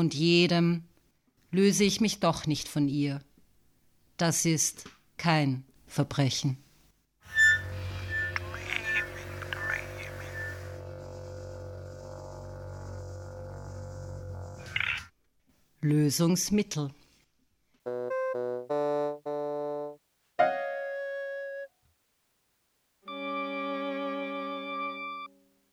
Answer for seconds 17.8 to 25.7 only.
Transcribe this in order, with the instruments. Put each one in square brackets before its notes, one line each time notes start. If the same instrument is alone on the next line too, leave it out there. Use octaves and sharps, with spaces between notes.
[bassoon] B2
C5
B2
D3
D3
[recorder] C#5 [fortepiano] D#5 F5 F#5
[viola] G3 C#4 [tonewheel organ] D6